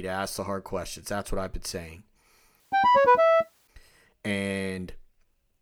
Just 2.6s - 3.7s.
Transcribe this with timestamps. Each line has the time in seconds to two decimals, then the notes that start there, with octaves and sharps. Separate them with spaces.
2.73 G5
2.84 B5
2.95 C#5
3.07 B4
3.18 E5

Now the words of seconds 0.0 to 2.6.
to ask the hard questions. That's what I've been saying.